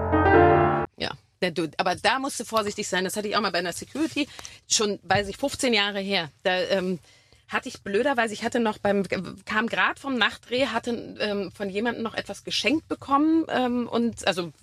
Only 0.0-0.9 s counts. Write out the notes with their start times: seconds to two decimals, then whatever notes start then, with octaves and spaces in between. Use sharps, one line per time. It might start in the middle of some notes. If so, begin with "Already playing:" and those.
Already playing: F1
0.12 F2 D#4
0.25 G4
0.33 D3 F4
0.56 D2